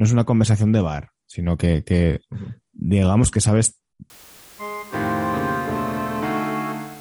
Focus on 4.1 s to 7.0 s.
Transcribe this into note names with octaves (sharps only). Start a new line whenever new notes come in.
G#3 C6
F2 A2 D#3 F4 G4 C5
C#3 A#3
E1 D3 A3
D3 D#4 F#4 F5 F#5 G#5